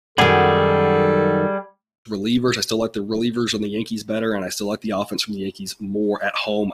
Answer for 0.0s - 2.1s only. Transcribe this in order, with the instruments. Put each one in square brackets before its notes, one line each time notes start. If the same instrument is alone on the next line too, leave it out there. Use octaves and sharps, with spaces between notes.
[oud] F#2 D#3 [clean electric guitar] G3 G#4 [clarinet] A4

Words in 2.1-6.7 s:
Relievers, I still like the relievers on the Yankees better, and I still like the offense from the Yankees more at home.